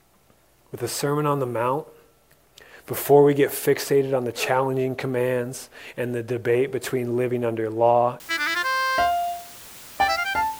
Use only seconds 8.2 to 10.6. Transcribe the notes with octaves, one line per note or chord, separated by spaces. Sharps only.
E4
D4
E4
F4
C5
F5
D5 G5
E5
F5
G5
F5 A5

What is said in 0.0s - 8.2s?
With the Sermon on the Mount, before we get fixated on the challenging commands and the debate between living under law